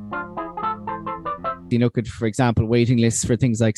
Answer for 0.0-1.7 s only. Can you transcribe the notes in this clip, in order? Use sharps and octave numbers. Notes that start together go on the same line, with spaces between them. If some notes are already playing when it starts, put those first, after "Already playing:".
Already playing: G#2
F3 D4 F4
F3 E4 G#4
G#4
G#2 F4 A4
E3 A4 C5
A4 C5
F2
B4 D5
F2
C5 E5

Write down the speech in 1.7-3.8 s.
you know, could for example waiting lists for things like